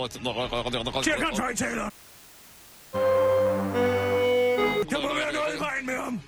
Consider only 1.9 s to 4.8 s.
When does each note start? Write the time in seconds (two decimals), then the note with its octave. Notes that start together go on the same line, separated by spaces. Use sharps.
2.94 G2 C5
3.74 B3
4.58 G#1 G#4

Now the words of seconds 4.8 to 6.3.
Der må være noget i vejen med ham.